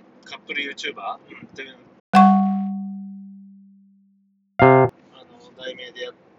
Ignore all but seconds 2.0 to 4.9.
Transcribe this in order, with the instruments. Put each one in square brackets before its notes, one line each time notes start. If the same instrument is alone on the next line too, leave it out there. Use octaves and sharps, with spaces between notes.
[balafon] G3 F#5 C#6
[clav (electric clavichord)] C3 F5